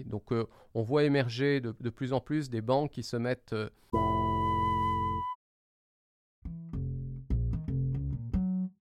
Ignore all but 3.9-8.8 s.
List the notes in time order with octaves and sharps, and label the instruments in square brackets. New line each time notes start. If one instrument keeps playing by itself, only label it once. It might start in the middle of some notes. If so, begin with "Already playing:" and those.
[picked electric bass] F1 A2 [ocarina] B5
[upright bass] E3
F1
A#1
D#3
F1
C#2
A#2
F#3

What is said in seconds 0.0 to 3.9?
Donc euh, on voit émerger de, plus en plus des banques qui se mettent euh,